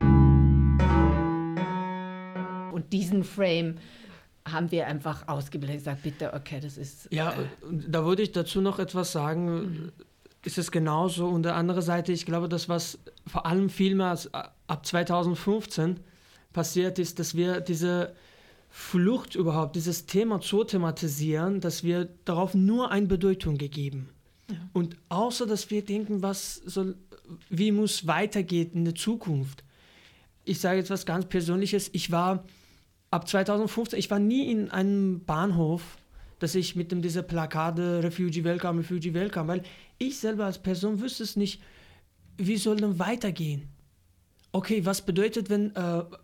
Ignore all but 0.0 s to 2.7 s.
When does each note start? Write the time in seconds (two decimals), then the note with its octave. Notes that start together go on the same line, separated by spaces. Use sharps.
0.01 D2 C#3 E3 G#3 C#4
0.79 F#3
0.90 E3
1.01 D3
1.12 E3
1.57 F#3
2.35 F#3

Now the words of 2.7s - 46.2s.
Und diesen Frame haben wir einfach ausgebildet und gesagt, bitte, okay, das ist. Ja, äh, da würde ich dazu noch etwas sagen. Mhm. Ist es genauso? Und der andere Seite, ich glaube, das, was vor allem vielmals ab 2015 passiert ist, dass wir diese Flucht überhaupt, dieses Thema zu thematisieren, dass wir darauf nur eine Bedeutung gegeben. Ja. Und außer dass wir denken, was soll, wie muss weitergehen in der Zukunft. Ich sage jetzt was ganz Persönliches. Ich war ab 2015, ich war nie in einem Bahnhof, dass ich mit dem dieser Plakate Refugee Welcome, Refugee Welcome, weil ich selber als Person wüsste es nicht, wie soll denn weitergehen? Okay, was bedeutet, wenn äh,